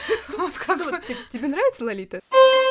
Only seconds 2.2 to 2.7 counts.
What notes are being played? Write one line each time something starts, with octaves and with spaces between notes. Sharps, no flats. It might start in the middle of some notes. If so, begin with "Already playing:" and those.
C5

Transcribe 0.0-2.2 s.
Вот как вот. Тебе нравится Лолита?